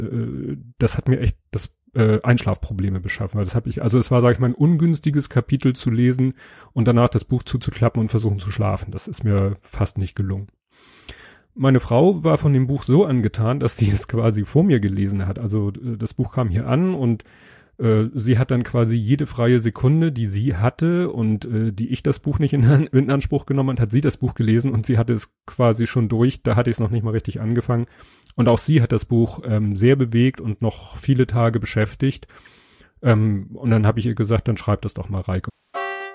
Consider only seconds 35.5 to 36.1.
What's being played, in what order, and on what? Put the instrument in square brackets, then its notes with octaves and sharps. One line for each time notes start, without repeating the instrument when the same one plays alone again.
[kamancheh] G4 [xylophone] C#5 F5 C#6 E6